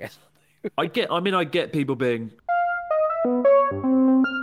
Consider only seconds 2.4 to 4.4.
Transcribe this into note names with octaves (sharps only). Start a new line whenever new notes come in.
F5
D#5
E5
B3
C#5
G2
C4
C4
F6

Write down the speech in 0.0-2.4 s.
guess. I get. I mean, I get people being